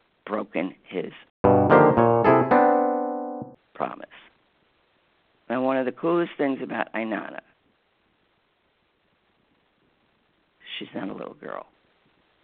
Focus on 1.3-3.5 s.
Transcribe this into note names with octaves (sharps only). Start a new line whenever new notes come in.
G2 B2
D3 D#3 F3 A#3 G4 C5
A#2 C#5
C3 E4 G#4 A4
B3 C4 D4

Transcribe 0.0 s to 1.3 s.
broken his